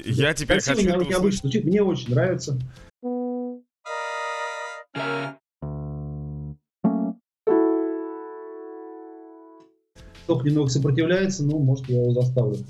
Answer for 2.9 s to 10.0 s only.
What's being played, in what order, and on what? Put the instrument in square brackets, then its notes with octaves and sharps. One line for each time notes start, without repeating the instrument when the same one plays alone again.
[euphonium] B3
[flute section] A#4 D5 D#5 [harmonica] F5 B5 D#6
[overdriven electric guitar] C#3 E5 [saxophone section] C#4 A#4 [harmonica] F6
[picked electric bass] D2
F#3 A3 A#3 C#4
[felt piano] E4 F#4 A4